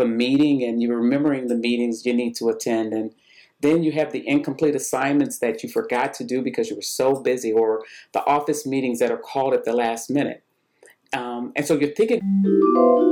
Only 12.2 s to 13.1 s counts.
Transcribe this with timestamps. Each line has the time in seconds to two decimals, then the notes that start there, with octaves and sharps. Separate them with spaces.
12.21 G3
12.44 D#4 E4 G4 A4
12.62 B3 E4 F#4 D6
12.75 B4 C5 E5 F5 C6
12.97 D#4 F4 F#4